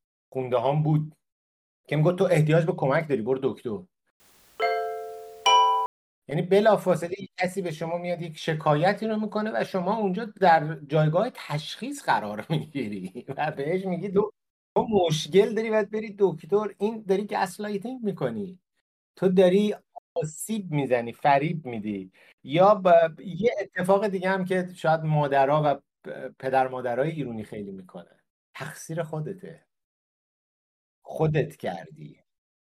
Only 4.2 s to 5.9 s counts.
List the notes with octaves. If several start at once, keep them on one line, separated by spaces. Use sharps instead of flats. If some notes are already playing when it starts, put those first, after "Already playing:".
A4 C5 F5
A4 C5 E5 G5 B5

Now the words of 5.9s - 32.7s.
یعنی بلافاصله کسی به شما میاد یک شکایتی رو می‌کنه و شما اونجا در جایگاه تشخیص قرار می‌گیری و بهش میگی تو مشکل داری باید بری دکتر این داری gaslighting می‌کنی. تو داری آسیب می‌زنی فریب میدی. یا با... یه اتفاق دیگه هم که شاید مادرها و پدر مادرای ایرونی خیلی می‌کنن تقصیر خودته. خودت کردی.